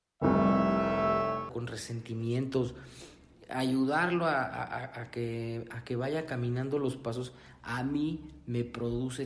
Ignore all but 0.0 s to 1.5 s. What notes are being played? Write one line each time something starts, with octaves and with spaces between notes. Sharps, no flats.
F1 C2 A3 C#5 E5